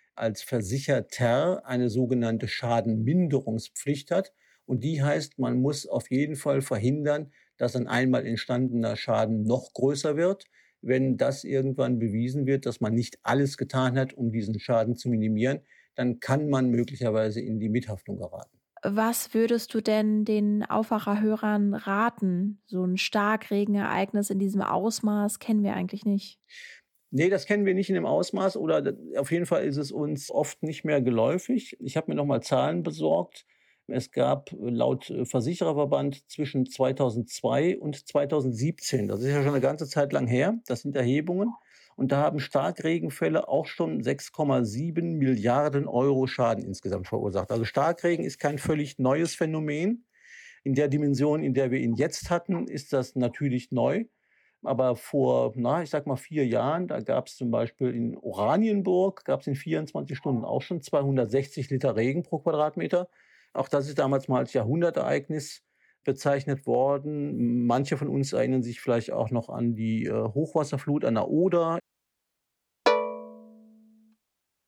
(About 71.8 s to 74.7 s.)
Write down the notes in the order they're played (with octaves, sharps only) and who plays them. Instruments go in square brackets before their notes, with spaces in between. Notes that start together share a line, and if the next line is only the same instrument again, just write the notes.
[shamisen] A3 B4 D5